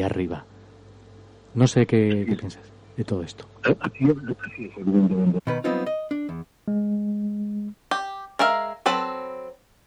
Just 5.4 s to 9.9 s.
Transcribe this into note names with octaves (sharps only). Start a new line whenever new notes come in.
B2 D#3 B4
F#3 G3 B3 C4 D#4 F4
D#5
D4
E2
G#3
G4
G#3 A#4 E5 F5
F#3 C4 A4 B4 B5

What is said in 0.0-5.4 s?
arriba. No sé qué, qué piensas de todo esto. Así es, así es, evidentemente,